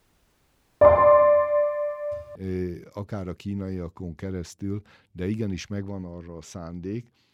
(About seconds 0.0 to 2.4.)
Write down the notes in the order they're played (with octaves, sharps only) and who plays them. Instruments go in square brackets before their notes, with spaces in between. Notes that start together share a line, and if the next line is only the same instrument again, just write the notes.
[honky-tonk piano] D5 C6